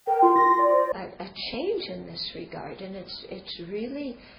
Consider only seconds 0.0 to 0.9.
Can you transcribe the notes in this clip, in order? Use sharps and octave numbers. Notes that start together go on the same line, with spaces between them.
A#4 G5
F4 C6
A#6
D5
C5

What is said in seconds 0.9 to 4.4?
a, a change in this regard, and it's it's really